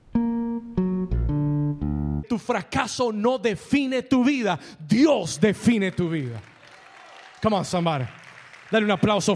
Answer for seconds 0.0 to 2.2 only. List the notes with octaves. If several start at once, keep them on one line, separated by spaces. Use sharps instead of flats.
A#3
F#3
A#1
D3
D2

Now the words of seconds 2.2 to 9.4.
tu fracaso no define tu vida, Dios define tu vida. Come on, somebody. Dale un aplauso